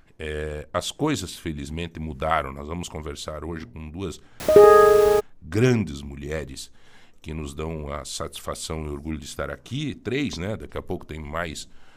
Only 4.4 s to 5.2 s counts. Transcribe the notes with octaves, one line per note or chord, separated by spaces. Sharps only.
D#5
G#4
A4